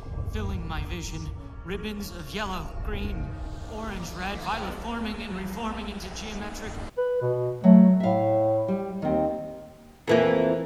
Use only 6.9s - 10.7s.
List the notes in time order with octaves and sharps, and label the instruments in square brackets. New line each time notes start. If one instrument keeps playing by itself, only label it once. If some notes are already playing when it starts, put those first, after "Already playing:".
[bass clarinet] B4
B2
[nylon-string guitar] F#3 [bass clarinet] A3
[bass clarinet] A2 [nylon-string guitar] E5 F5
[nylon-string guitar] G3
[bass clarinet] D#2 [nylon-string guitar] D#3 C4
[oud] F2 E3 A#3